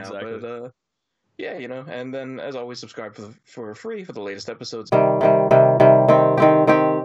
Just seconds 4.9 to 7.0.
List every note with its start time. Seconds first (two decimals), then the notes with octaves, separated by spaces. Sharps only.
4.92 C3 D#3 G3
5.21 C3 D#3 G3
5.51 C3 D#3 G3
5.80 C3 D#3 G3
6.08 D#3 C4 G4
6.37 D#3 C4 G4
6.67 D#3 C4 G4